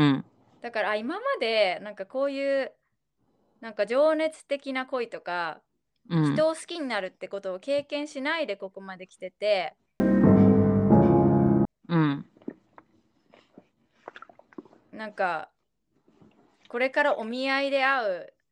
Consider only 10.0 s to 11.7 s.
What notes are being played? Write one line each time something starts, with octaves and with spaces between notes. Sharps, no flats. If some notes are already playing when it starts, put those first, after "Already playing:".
Already playing: C2 A#2 G3 C4 D#4
G#1 G2 D3
E2 C#3 F3 G#3 C#4